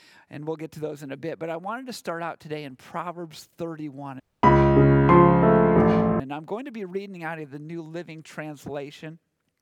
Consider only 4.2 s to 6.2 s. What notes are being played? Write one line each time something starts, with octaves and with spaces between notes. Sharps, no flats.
C#2 B5
C#3
F3 C6
A3
A1